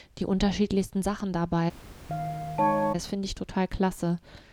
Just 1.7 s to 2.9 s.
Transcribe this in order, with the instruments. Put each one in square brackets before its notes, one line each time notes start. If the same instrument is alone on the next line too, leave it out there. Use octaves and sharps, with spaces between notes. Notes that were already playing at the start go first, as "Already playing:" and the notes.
[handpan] D#3 F5
[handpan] G#3 D#4 C#5 [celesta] A5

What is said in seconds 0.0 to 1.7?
die unterschiedlichsten Sachen dabei.